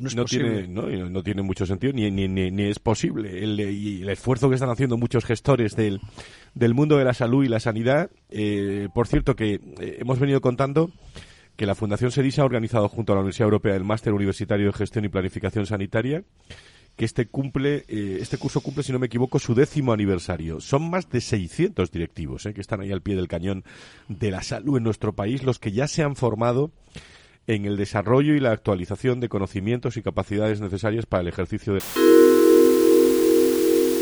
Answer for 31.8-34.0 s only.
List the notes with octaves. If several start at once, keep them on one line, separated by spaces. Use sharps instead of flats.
C4 E4 F#4 G#4 A#4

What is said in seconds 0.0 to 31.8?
No, Tiene, no, tiene mucho sentido ni, ni, ni, es posible. El, y el esfuerzo que están haciendo muchos gestores del, del mundo de la salud y la sanidad, eh, por cierto que hemos venido contando que la Fundación SEDISA ha organizado junto a la Universidad Europea el Máster Universitario de Gestión y Planificación Sanitaria, que este cumple, eh, este curso cumple, si no me equivoco, su décimo aniversario. Son más de 600 directivos eh, que están ahí al pie del cañón de la salud en nuestro país, los que ya se han formado en el desarrollo y la actualización de conocimientos y capacidades necesarias para el ejercicio de